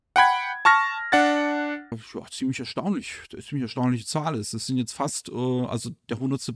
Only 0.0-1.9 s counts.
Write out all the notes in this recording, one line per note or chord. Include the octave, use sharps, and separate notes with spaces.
F#5 G5 B5 G#6
A5 C#6 F6 A#6
D4 F#5 A6